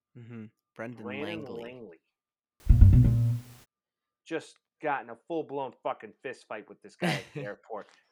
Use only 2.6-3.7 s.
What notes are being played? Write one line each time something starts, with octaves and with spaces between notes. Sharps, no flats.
A#2
G2
B2
A#2